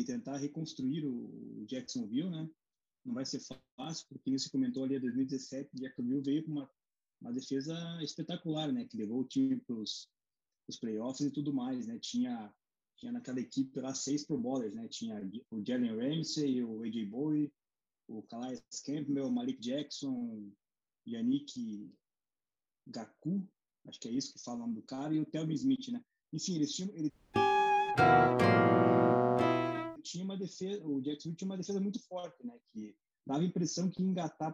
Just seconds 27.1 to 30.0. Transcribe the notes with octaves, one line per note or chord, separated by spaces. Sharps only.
G4 G#5
D#2 B2 D#3 F3 A#3 E4 F#5 F6
A2 F3 G3 A#3 C6
E4 F4 D#5